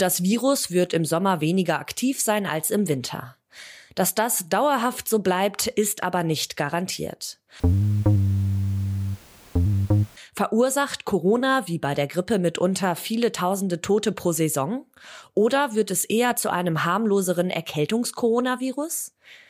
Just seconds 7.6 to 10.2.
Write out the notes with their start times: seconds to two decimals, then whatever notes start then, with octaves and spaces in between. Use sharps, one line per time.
7.64 F2
7.72 G2
7.81 G#2
8.06 G#2
8.16 G2
9.55 F2
9.66 G#2
9.73 G2
9.90 G#2